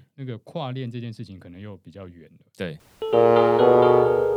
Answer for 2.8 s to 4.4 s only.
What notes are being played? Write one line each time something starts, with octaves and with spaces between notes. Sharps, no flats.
A4
A#2 G#4 A#4
G#4 A#4
B2 A4 B4
G#4 A#4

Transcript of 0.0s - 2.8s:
那个跨链这件事情可能又比较远了，对。